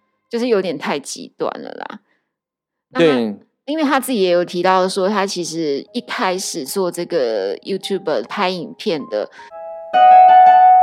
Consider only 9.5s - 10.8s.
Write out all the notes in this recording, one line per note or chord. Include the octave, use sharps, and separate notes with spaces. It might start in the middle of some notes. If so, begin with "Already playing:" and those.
Already playing: E5 G#5
D#5 F#5
E5 G#5
F#5 A5
F#5 A5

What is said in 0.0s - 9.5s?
就是有点太极端了啦。对，因为他自己也有提到说，他其实一开始做这个 YouTube 拍影片的